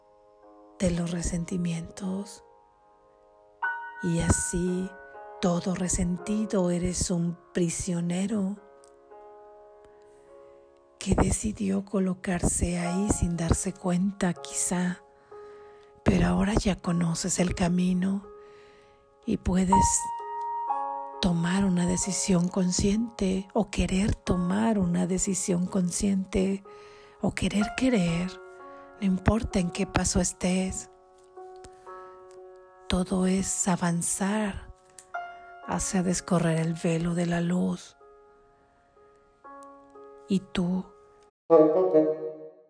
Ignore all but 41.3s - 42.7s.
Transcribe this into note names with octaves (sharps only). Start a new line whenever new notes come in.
E3
D#3
F#3
D#3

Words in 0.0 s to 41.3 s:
de los resentimientos. Y así, todo resentido, eres un prisionero que decidió colocarse ahí sin darse cuenta quizá, pero ahora ya conoces el camino y puedes tomar una decisión consciente o querer tomar una decisión consciente o querer querer, no importa en qué paso estés. Todo es avanzar hacia descorrer el velo de la luz. Y tú